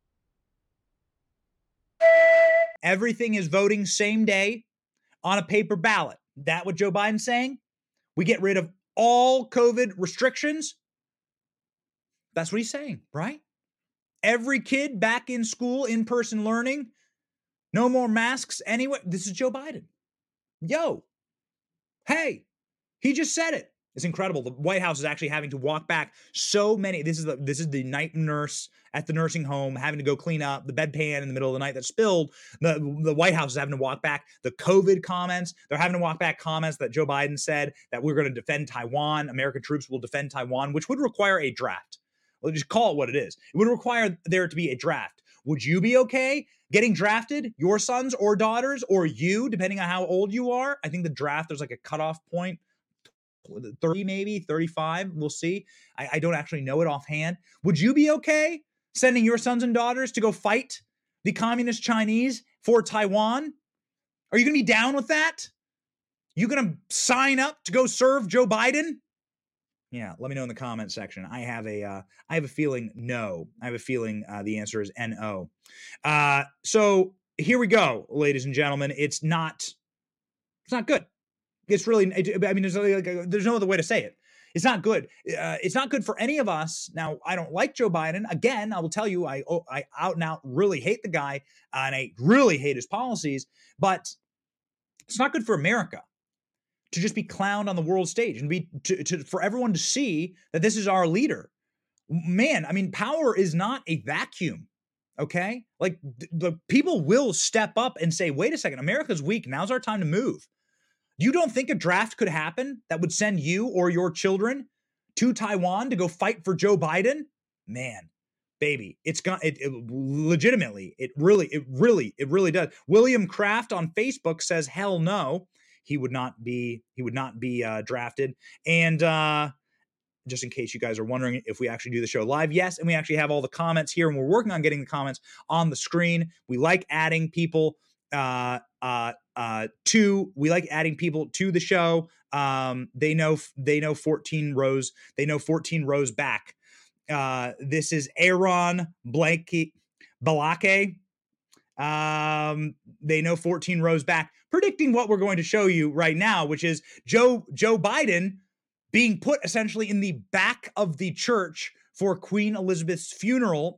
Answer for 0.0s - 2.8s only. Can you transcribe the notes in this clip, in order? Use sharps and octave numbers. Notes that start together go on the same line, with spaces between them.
E5